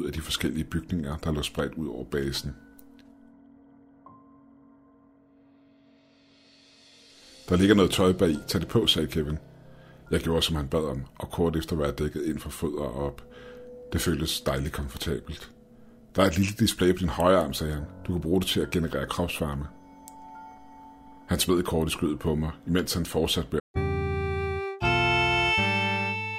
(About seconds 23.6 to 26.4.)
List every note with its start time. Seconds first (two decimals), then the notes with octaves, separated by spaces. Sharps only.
23.76 E2 G2 C#3 G4
24.82 B1 E2 B2 F4 A4
25.58 G#2 G3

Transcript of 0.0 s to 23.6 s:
af de forskellige bygninger, der lå spredt ud over basen. Der ligger noget tøj bag, tag det på, sagde Kevin. Jeg gjorde, som han bad om, og kort efter var jeg dækket ind fra fødder og op. Det føltes dejligt komfortabelt. Der er et lille display på din højre arm, sagde han. Du kan bruge det til at generere kropsvarme. Han smed kort i skødet på mig, imens han fortsatte med